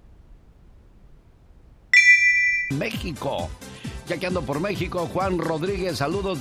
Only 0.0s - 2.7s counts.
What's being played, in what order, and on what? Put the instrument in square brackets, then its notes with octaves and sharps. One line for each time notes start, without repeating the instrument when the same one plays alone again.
[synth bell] B6 D7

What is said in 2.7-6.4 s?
México. Ya que ando por México, Juan Rodríguez, saludos